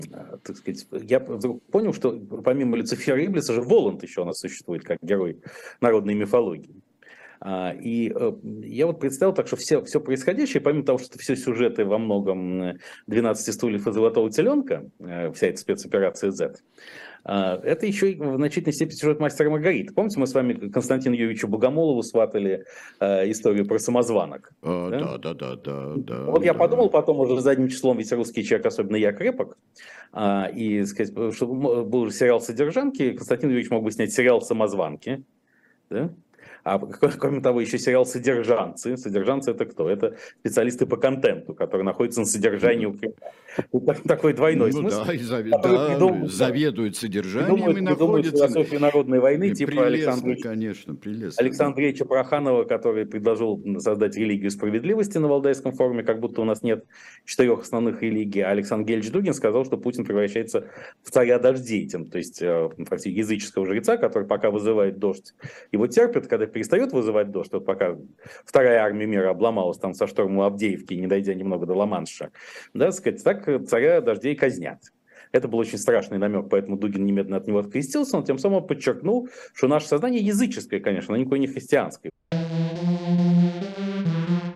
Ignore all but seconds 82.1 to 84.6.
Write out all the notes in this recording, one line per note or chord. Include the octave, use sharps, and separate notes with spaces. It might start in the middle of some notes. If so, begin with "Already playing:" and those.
E3
F3
F3
G3
E3
F3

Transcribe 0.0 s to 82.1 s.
так сказать, я вдруг понял, что помимо Люцифера и Иблиса же Воланд еще у нас существует как герой народной мифологии. А, и э, я вот представил так, что все, все происходящее, помимо того, что все сюжеты во многом 12 стульев и золотого теленка, э, вся эта спецоперация Z, это еще и в значительной степени сюжет мастера Маргарита. Помните, мы с вами Константину Юрьевичу Богомолову сватали э, историю про самозванок? А, да? да, да, да, да. Вот да, я подумал потом уже задним числом, ведь русский человек, особенно я, крепок, а, и сказать, что был сериал «Содержанки», Константин Юрьевич мог бы снять сериал «Самозванки», да? А кроме того, еще сериал «Содержанцы». «Содержанцы»— это кто? Это специалисты по контенту, которые находятся на содержании Украины. Такой двойной ну, смысл. Да, и да, придумывают, заведуют содержанием придумывают, и находятся... философии народной войны, и типа Александра, конечно, прелестно. Александра Ильича Проханова, который предложил создать религию справедливости на Валдайском форуме, как будто у нас нет четырех основных религий. А Александр Гельевич Дугин сказал, что Путин превращается в царя дождей, то есть э, языческого жреца, который пока вызывает дождь, его терпит, когда перестает вызывать дождь, вот пока вторая армия мира обломалась там со штормом Авдеевки, не дойдя немного до Ла-Манша, да, сказать, так царя дождей казнят. Это был очень страшный намек, поэтому Дугин немедленно от него открестился, он тем самым подчеркнул, что наше сознание языческое, конечно, но никакое не христианское.